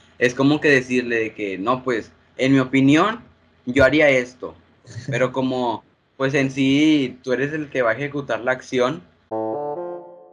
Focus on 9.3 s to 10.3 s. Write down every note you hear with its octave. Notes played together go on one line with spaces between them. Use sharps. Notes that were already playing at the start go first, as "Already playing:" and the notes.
A2
D3
F3